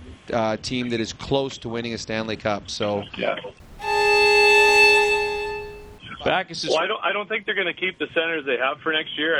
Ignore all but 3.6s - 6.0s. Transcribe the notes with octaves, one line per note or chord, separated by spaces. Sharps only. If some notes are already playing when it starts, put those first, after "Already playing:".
G#4 A5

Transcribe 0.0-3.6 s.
uh, team that is close to winning a Stanley Cup. So, yeah.